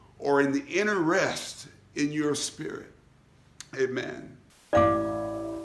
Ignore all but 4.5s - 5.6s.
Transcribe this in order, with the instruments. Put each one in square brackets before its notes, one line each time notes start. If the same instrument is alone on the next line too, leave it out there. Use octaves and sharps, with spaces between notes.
[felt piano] A1 E4 [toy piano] D5 F5 D6